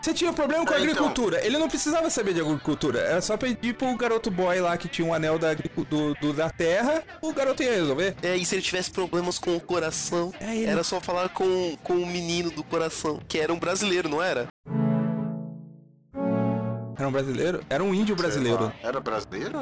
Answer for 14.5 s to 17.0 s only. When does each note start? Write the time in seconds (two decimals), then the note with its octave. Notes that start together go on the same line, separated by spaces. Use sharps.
14.68 C#3 E3 A3
16.14 A#2 F#3 A3 C#4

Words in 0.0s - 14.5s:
Você tinha problema com a É, então. agricultura. Ele não precisava saber de agricultura. Era só pedir pro garoto boy lá que tinha um anel da, do, do- da terra. O garoto ia resolver. É, e se ele tivesse problemas com o coração, É, ele- era só falar com, com o menino do coração, que era um brasileiro, não era?